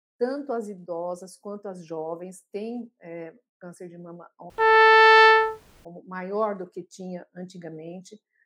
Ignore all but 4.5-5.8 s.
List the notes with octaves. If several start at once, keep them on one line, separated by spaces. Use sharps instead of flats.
A4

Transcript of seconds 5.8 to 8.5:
maior do que tinha antigamente.